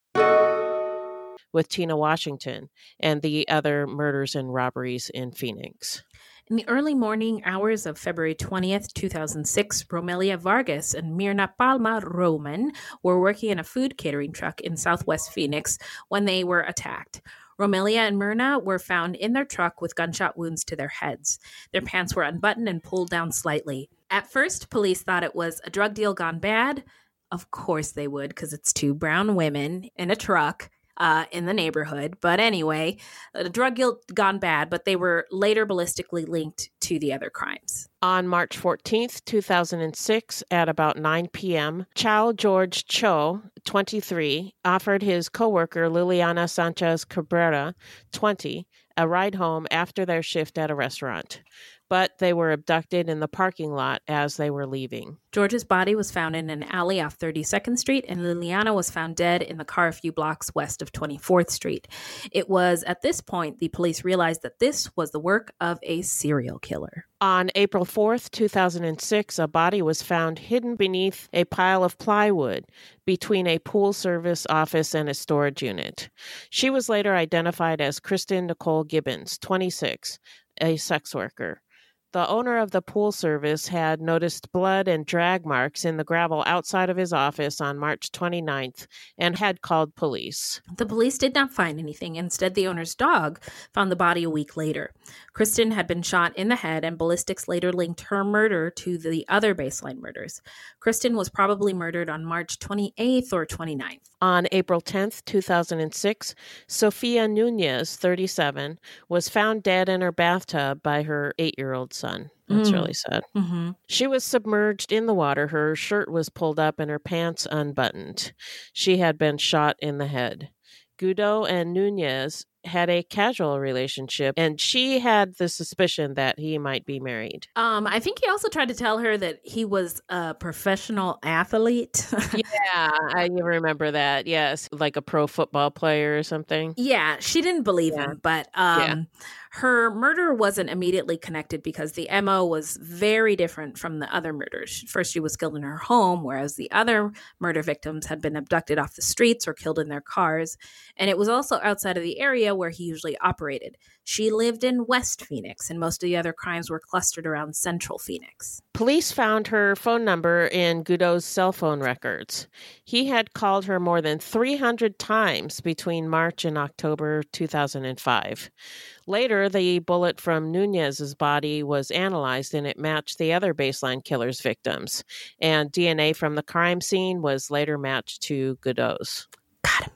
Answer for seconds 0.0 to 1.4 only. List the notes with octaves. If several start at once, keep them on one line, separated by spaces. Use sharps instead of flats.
F#4 A4 D#5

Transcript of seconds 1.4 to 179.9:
with Tina Washington and the other murders and robberies in Phoenix. In the early morning hours of February 20th, 2006, Romelia Vargas and Mirna Palma Roman were working in a food catering truck in southwest Phoenix when they were attacked. Romelia and Mirna were found in their truck with gunshot wounds to their heads. Their pants were unbuttoned and pulled down slightly. At first, police thought it was a drug deal gone bad. Of course they would, because it's two brown women in a truck uh, in the neighborhood. But anyway, the drug deal gone bad, but they were later ballistically linked to the other crimes. On March 14th, 2006, at about 9 p.m., Chow George Cho, 23, offered his coworker Liliana Sanchez Cabrera, 20, a ride home after their shift at a restaurant. But they were abducted in the parking lot as they were leaving. George's body was found in an alley off 32nd Street, and Liliana was found dead in the car a few blocks west of 24th Street. It was at this point the police realized that this was the work of a serial killer. On April 4th, 2006, a body was found hidden beneath a pile of plywood between a pool service office and a storage unit. She was later identified as Kristen Nicole Gibbons, 26, a sex worker. The owner of the pool service had noticed blood and drag marks in the gravel outside of his office on March 29th and had called police. The police did not find anything. Instead, the owner's dog found the body a week later. Kristen had been shot in the head, and ballistics later linked her murder to the other baseline murders. Kristen was probably murdered on March 28th or 29th. On April 10th, 2006, Sofia Nunez, 37, was found dead in her bathtub by her eight year old son. That's Mm. really sad. Mm-hmm. She was submerged in the water. Her shirt was pulled up and her pants unbuttoned. She had been shot in the head. Goudeau and Nunez had a casual relationship, and she had the suspicion that he might be married. Um, I think he also tried to tell her that he was a professional athlete. Yeah, I remember that. Yes, like a pro football player or something. Yeah, she didn't believe Yeah. him, but um, Yeah. Her murder wasn't immediately connected because the MO was very different from the other murders. First, she was killed in her home, whereas the other murder victims had been abducted off the streets or killed in their cars. And it was also outside of the area where he usually operated. She lived in West Phoenix, and most of the other crimes were clustered around Central Phoenix. Police found her phone number in Goudeau's cell phone records. He had called her more than 300 times between March and October 2005. Later, the bullet from Nunez's body was analyzed and it matched the other baseline killer's victims. And DNA from the crime scene was later matched to Goudeau's.